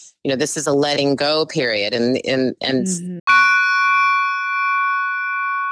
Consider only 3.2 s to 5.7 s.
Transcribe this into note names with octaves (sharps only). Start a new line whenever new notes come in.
C#6 F#6 D7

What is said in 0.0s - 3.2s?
you know this is a letting go period and and and mm-hmm.